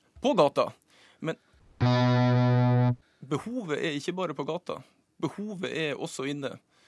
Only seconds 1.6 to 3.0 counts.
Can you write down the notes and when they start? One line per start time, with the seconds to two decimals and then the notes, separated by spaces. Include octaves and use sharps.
1.82 B2 D#5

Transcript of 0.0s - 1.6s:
på gata. Men